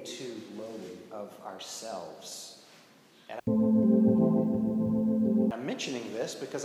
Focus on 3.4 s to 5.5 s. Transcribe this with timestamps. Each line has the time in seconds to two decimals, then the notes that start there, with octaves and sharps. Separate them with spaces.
3.47 A2 A3 C4
3.83 G3
4.18 E3
4.54 A2
4.90 A2
5.25 G3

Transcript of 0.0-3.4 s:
too lowly of ourselves. And